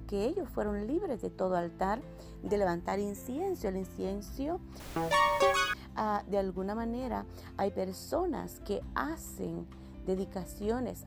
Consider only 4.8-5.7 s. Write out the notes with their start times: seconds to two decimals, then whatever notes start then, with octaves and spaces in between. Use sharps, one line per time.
4.96 E3
5.11 D5 A#5 C#6
5.40 G4 C#5
5.54 C#6 D#6 F#6 G#6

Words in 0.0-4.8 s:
que ellos fueron libres de todo altar, de levantar incienso. El incienso,